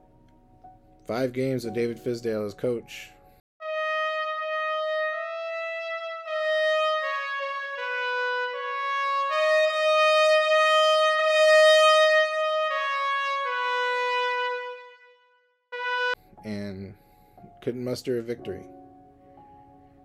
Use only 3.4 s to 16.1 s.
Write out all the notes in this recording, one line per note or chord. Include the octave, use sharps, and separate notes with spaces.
D#5
D#5
E5
D#5
C#5
C#5
B4
C#5
D#5
D#5
D#5
D#5
D#5
C#5
B4
B4